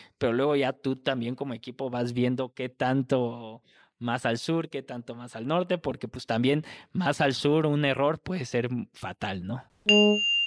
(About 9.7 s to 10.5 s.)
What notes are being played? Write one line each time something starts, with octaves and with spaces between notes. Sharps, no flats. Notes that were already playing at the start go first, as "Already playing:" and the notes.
G#3 F7